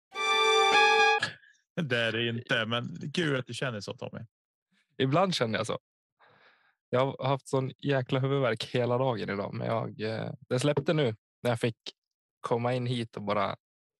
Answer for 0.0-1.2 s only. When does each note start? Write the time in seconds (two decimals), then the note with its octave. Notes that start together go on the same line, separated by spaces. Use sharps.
0.18 G4 A4 D6
0.72 G#5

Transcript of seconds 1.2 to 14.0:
Det är det inte, men kul att du känner så Tommy. Ibland känner jag så. Jag har haft sån jäkla huvudvärk hela dagen idag, men jag, eh, det släppte nu när jag fick komma in hit och bara